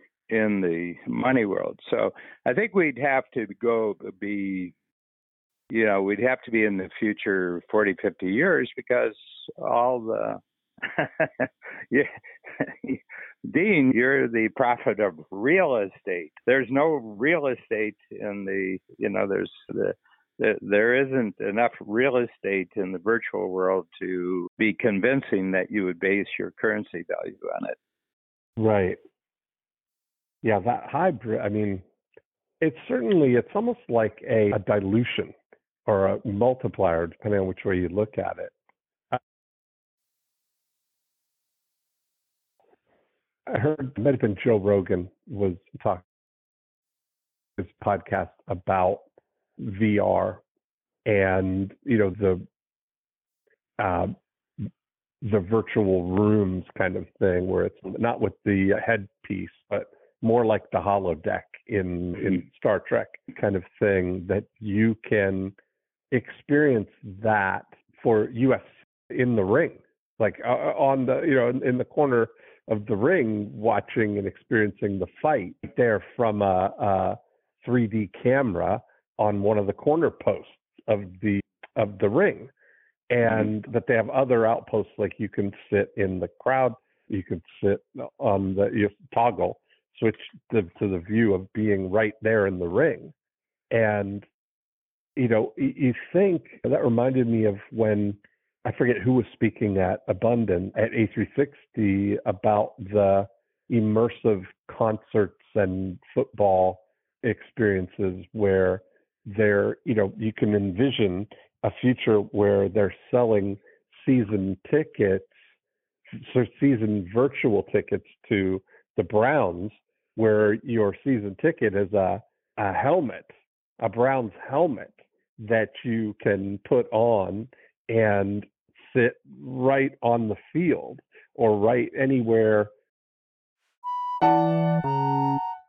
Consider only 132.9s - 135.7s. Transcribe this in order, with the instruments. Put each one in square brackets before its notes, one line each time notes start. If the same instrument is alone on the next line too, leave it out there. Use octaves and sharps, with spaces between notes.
[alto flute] B5
[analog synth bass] E3 [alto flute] D5 [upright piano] F#5 A5
[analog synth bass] C#3 [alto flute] A#5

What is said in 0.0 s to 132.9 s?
in the money world. So I think we'd have to go be, you know, we'd have to be in the future 40, 50 years because all the, Dean, you're the prophet of real estate. There's no real estate in the, you know, there's the, there isn't enough real estate in the virtual world to be convincing that you would base your currency value on it. Right. Yeah, that hybrid. I mean, it's certainly it's almost like a, a dilution or a multiplier, depending on which way you look at it. I heard might have been Joe Rogan was talking his podcast about VR and you know the uh, the virtual rooms kind of thing where it's not with the headpiece but more like the holodeck in in mm-hmm. Star Trek kind of thing that you can experience that for US in the ring like uh, uh, on the you know in, in, the corner of the ring watching and experiencing the fight there from a, a 3D camera on one of the corner posts of the of the ring and mm-hmm. that they have other outposts like you can sit in the crowd you can sit on the you toggle switch to, to the view of being right there in the ring. And, you know, you think that reminded me of when I forget who was speaking at Abundant at A360 about the immersive concerts and football experiences where they're, you know, you can envision a future where they're selling season tickets, so season virtual tickets to the Browns where your season ticket is a, a helmet, a Browns helmet that you can put on and sit right on the field or right anywhere